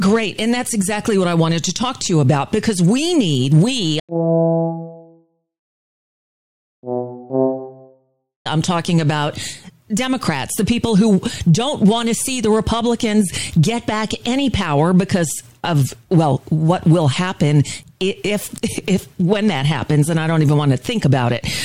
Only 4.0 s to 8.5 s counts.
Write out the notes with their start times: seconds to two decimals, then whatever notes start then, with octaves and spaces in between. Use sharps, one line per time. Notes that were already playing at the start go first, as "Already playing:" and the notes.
4.11 E3
6.86 B2
7.30 C3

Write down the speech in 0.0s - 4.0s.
Great. And that's exactly what I wanted to talk to you about because we need, we,